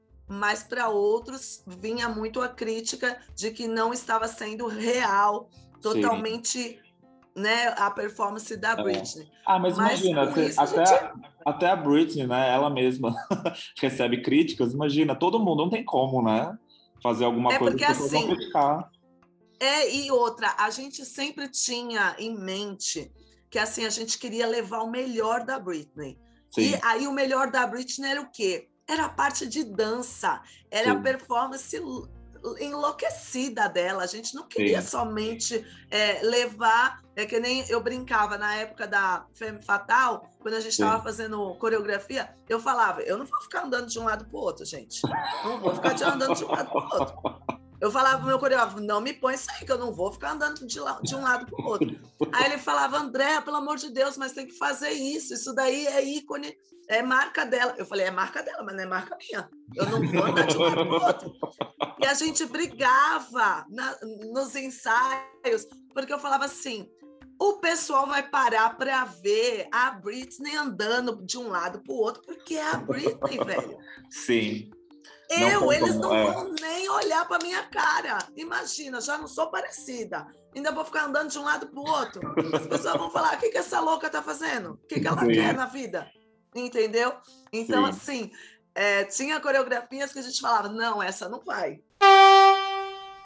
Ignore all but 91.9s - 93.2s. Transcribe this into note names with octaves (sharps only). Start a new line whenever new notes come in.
G4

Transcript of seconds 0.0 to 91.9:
mas para outros vinha muito a crítica de que não estava sendo real, totalmente. Sim né, a performance da é. Britney. É. Ah, mas, mas imagina, isso, até, gente... até a Britney, né, ela mesma recebe críticas, imagina, todo mundo não tem como, né, fazer alguma é coisa porque, assim, criticar. É, e outra, a gente sempre tinha em mente que, assim, a gente queria levar o melhor da Britney. Sim. E aí o melhor da Britney era o quê? Era a parte de dança, era Sim. a performance enlouquecida dela. A gente não queria Sim. somente é, levar. É que nem eu brincava na época da Femme Fatal, quando a gente estava fazendo coreografia, eu falava: eu não vou ficar andando de um lado para o outro, gente. Não vou ficar andando de um lado para o outro. Eu falava pro meu coreógrafo, não me põe isso aí, que eu não vou ficar andando de, lá, de um lado para o outro. Aí ele falava, André, pelo amor de Deus, mas tem que fazer isso, isso daí é ícone, é marca dela. Eu falei, é marca dela, mas não é marca minha. Eu não vou andar de um lado para o outro. E a gente brigava na, nos ensaios, porque eu falava assim, o pessoal vai parar para ver a Britney andando de um lado para o outro, porque é a Britney, velho. Sim. Eu, eles não é. vão nem olhar para minha cara. Imagina, já não sou parecida. Ainda vou ficar andando de um lado para o outro. As pessoas vão falar: o que, que essa louca tá fazendo? O que, que ela Sim. quer na vida? Entendeu? Então, Sim. assim, é, tinha coreografias que a gente falava: não, essa não vai.